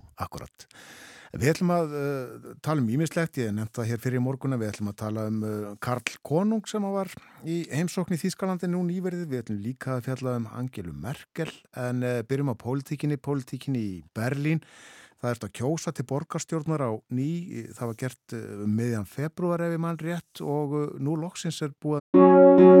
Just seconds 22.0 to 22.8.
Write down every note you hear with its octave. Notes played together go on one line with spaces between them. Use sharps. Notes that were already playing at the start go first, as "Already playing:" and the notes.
F#3 C#4
F#3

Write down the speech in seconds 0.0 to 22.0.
akkurat. Við ætlum að uh, tala um ímislegt, ég nefndi það hér fyrir morgunna, við ætlum að tala um uh, Karl Konung sem var í heimsókn í Þýskalandi nú nýverðið, við ætlum líka að fjalla um Angelu Merkel en uh, byrjum á pólitíkinni, pólitíkinni í Berlín. Það er að kjósa til borgarstjórnar á ný, það var gert um meðjan februar ef ég mann rétt og nú loksins er búið